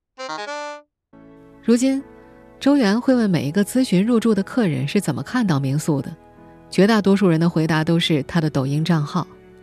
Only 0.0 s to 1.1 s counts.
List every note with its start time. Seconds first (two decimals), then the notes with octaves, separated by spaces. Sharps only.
0.19 C4
0.28 D#3
0.38 G#3
0.47 D4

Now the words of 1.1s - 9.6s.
如今，周元会问每一个咨询入住的客人是怎么看到民宿的，绝大多数人的回答都是他的抖音账号。